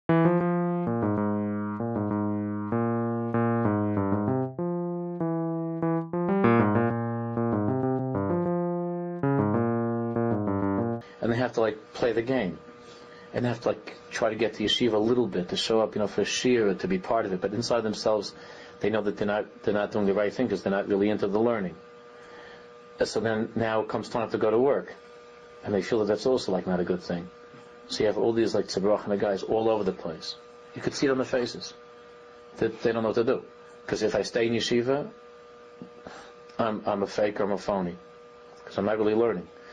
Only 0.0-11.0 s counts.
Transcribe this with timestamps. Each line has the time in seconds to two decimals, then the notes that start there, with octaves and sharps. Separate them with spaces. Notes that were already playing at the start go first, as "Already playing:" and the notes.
0.09 E3
0.25 F3
0.41 F3
0.87 A#2
1.02 G#2
1.17 G#2
1.80 A#2
1.96 G#2
2.11 G#2
2.72 A#2
3.34 A#2
3.65 G#2
3.97 G2
4.12 G#2
4.28 C3
4.58 F3
5.20 E3
5.82 E3
6.13 F3
6.29 G3
6.44 A#2
6.59 G#2
6.75 A#2
6.90 A#2
7.37 A#2
7.52 G#2
7.68 C3
7.83 C3
7.99 C3
8.15 G2
8.30 F3
8.46 F3
9.23 C#3
9.39 G#2
9.54 A#2
10.16 A#2
10.31 G#2
10.47 G2
10.62 G2
10.78 A#2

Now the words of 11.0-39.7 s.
and they have to like play the game, and they have to like try to get to yeshiva a little bit to show up, you know, for shir to be part of it. But inside themselves, they know that they're not they're not doing the right thing because they're not really into the learning. So then now comes time to go to work, and they feel that that's also like not a good thing. So you have all these like tzibroch guys all over the place. You could see it on their faces that they don't know what to do. Because if I stay in yeshiva, I'm, I'm a faker, I'm a phony. Because I'm not really learning.